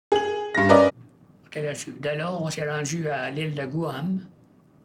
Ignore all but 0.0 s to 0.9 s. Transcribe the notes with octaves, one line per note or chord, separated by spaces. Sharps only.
G#4 F#7
G2 A#6
C#4 A#4 B4 D5 D#5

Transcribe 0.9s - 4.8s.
De là, on s'est rendu à l'île de Guam.